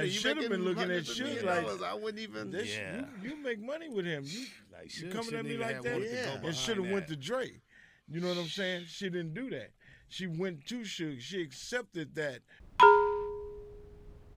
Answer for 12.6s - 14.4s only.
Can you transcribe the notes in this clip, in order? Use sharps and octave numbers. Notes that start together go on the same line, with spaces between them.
G#4 A#5 B5